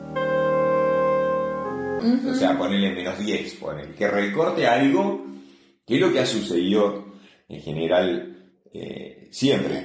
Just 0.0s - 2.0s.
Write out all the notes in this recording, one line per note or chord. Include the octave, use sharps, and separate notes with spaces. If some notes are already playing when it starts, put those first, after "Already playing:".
Already playing: D#2 D#3 G3 C#4
C5
F2 C3 F3 C4 G#4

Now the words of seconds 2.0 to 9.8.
0. Ujú. O sea, ponerle menos 10, ponele. Que recorte algo, que es lo que ha sucedido en general eh, siempre.